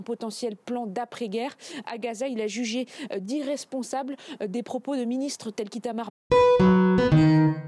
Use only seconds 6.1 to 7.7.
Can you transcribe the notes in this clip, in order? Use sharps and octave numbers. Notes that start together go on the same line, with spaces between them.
B4
F#3
B3
D#3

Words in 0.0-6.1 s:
potentiel plan d'après guerre À Gaza, il a jugé euh, d'irresponsables euh, des propos de ministres tels qu'Itamar